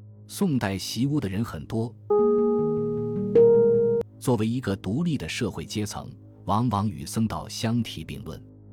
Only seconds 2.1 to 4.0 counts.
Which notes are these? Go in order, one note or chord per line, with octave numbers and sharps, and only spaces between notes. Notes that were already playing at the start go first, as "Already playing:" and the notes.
Already playing: G#4
A#3
A#3
D#3
A#2
A#2
G3
B2 A#4
G#3
B2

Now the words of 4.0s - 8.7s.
作为一个独立的社会阶层，往往与僧道相提并论。